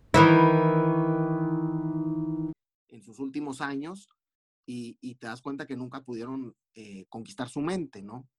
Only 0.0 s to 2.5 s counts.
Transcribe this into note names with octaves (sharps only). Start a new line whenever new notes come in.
D#3 E3 E4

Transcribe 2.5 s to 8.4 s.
En sus últimos años y, y te das cuenta que nunca pudieron eh, conquistar su mente, ¿no?